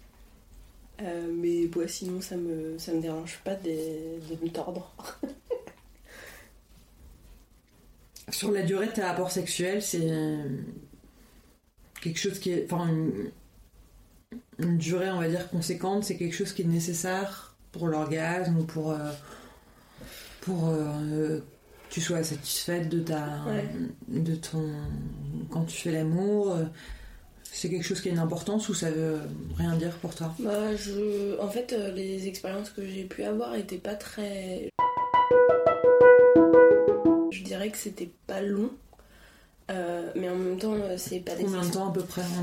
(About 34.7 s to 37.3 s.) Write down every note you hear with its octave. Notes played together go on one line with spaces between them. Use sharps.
B5
B5
B5
B4
E5
E5
B4
B4
B4
E4
B4
G#4
G#4
E4